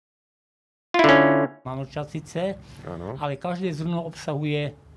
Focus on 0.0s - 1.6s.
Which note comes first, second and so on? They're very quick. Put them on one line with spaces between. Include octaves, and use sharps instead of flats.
F4 E4 D3 C#4